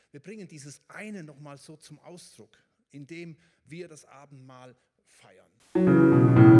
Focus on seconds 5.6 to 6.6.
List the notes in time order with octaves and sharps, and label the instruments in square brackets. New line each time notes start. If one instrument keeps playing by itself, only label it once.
[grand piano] F#3
C#3 E3
B2
B2
A2 C#3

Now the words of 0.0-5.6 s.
Wir bringen dieses eine nochmal so zum Ausdruck, indem wir das Abendmahl feiern.